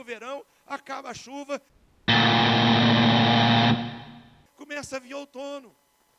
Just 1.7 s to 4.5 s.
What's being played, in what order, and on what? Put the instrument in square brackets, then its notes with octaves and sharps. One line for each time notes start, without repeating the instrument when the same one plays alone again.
[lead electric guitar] D2 A#2